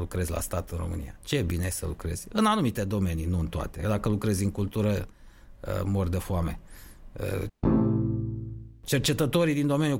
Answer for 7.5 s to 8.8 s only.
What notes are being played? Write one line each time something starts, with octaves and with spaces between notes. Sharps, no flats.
A1 A2 C3